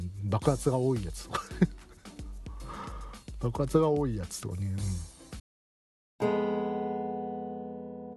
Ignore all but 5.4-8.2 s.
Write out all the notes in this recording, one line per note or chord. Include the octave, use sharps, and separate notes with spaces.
F2 G#3 B3